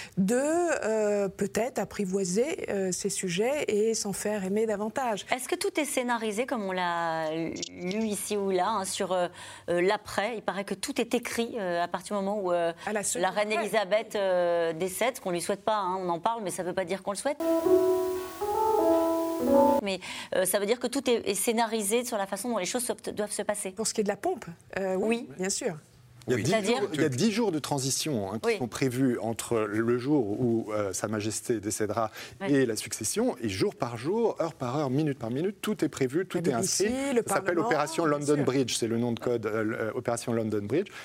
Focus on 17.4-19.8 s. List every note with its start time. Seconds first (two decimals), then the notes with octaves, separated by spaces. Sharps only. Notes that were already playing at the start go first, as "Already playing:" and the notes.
Already playing: E4
17.59 E4
17.65 F#4
18.41 G#4
18.54 A4
18.67 G#4
18.79 E4
19.40 B3
19.47 C#4
19.54 D4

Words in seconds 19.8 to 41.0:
Mais ça veut dire que tout est, est scénarisé sur la façon dont les choses doivent se passer. Pour ce qui est de la pompe, euh, oui, bien sûr. Il y, a 10 jours, de transition hein, qui sont prévus entre le jour où euh, Sa Majesté décédera et la succession, et jour par jour, heure par heure, minute par minute, tout est prévu, tout est inscrit. Ça s'appelle Opération London Bridge, c'est le nom de code, euh, euh, Opération London Bridge.